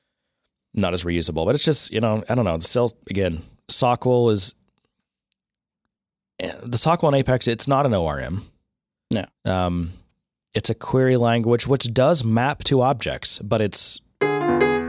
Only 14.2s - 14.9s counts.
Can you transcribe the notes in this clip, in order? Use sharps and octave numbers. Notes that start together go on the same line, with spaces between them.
D3 G#4
F4
E2
G#4